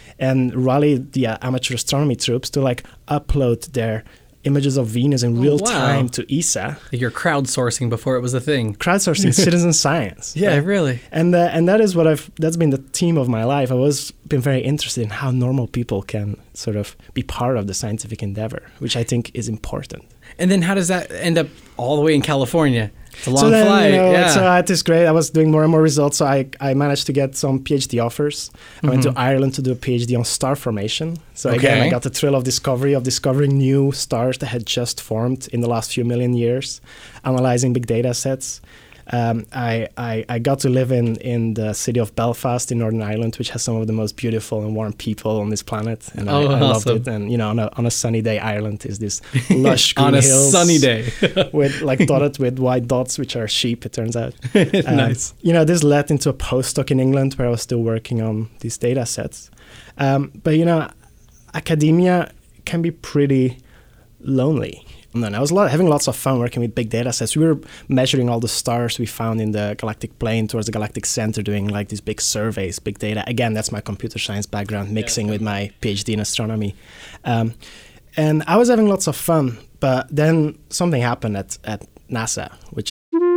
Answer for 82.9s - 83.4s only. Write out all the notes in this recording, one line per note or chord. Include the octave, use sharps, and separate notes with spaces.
E4
F4